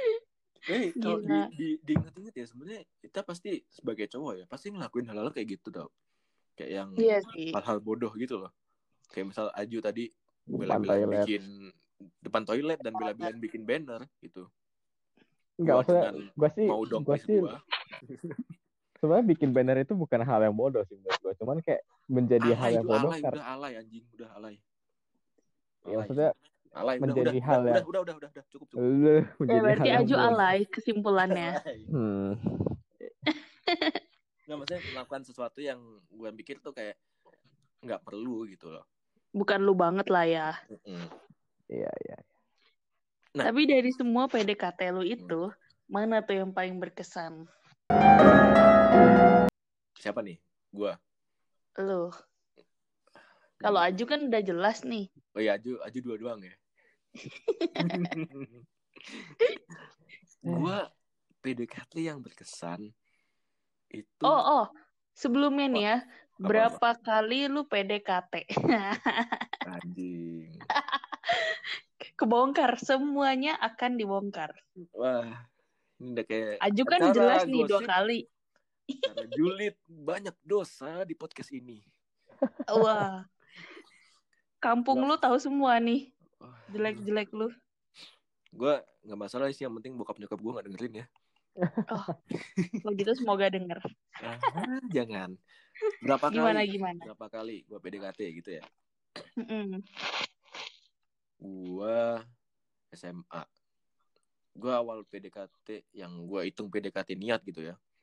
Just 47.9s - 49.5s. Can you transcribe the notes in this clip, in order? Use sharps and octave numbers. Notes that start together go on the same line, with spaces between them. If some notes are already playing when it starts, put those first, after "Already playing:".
Already playing: E1 D#2 D#3 G#3 F5 F#5
G5
C2 B2 G#3 C#4 D#5
E5
B1 B2 G#3 B3 F5
F5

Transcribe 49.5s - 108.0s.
siapa nih gua Lu. Kalau Aju kan udah jelas nih. oh iya Aju Aju dua doang ya gua PDKT yang berkesan itu Oh, oh. Sebelumnya nih ya, Apa-apa? berapa kali lu PDKT? anjing kebongkar. Semuanya akan dibongkar. Wah, ini udah kayak Aju kan jelas nih dua kali. Acara julid banyak dosa di podcast ini. Wah. Kampung lu tahu semua nih. Wah, Jelek-jelek lu. Gue nggak masalah sih, yang penting bokap nyokap gue nggak dengerin ya. Kalau gitu semoga denger. Ah, jangan. Berapa Gimana kali? gimana? Berapa kali gue PDKT gitu ya? Mm-mm. Gua SMA. Gua awal PDKT yang gua hitung PDKT niat gitu ya.